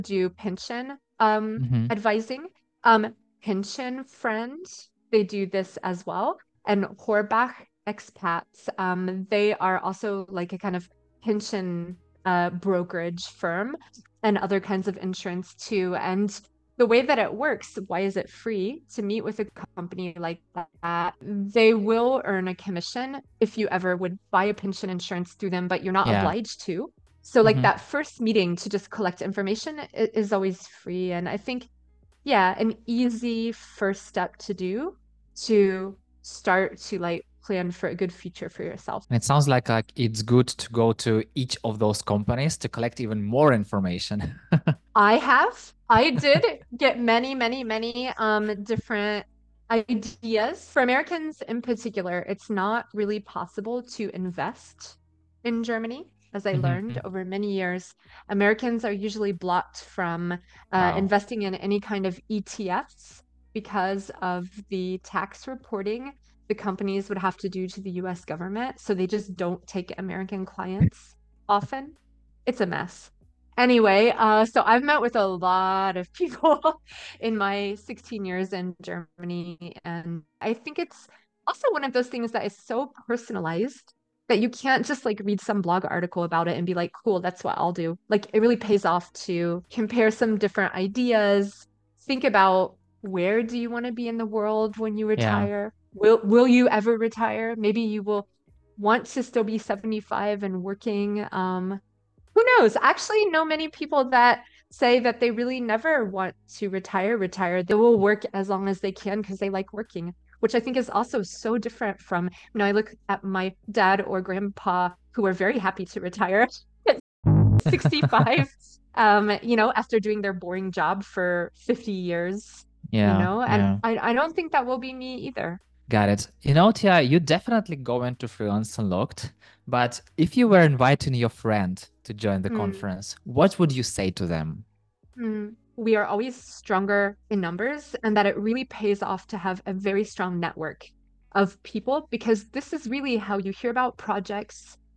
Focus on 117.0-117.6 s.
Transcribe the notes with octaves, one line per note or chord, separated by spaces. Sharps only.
A1 G#2 D#3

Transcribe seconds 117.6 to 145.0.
65 um you know after doing their boring job for 50 years yeah you know? And yeah. I, I don't think that will be me either Got it. You know, Tia, you definitely go into Freelance Unlocked, but if you were inviting your friend to join the mm. conference, what would you say to them? Mm. We are always stronger in numbers, and that it really pays off to have a very strong network of people because this is really how you hear about projects.